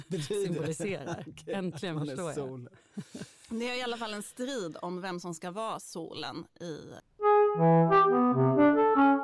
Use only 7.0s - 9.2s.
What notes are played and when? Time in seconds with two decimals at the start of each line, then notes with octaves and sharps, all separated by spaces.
7.22 G#4
7.57 E3
7.90 G4
8.07 B3
8.34 C3
8.56 D4
8.75 A4
8.96 C#4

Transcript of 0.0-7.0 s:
symboliserar. okay, Äntligen förstår jag. Det är i alla fall en strid om vem som ska vara solen i,